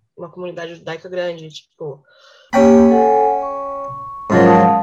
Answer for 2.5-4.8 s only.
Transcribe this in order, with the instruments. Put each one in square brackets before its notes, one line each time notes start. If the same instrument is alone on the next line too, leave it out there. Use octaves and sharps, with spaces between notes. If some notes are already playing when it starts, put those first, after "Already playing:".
[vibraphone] A#3 G4 [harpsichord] C#4 G5 B5
[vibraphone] A4 F#5 G#5
C#6
[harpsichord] G#2 F3 F#3 [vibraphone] C#4 F4 A#4
[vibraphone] F5 A5 D#6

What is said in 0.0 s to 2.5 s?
uma comunidade judaica grande, tipo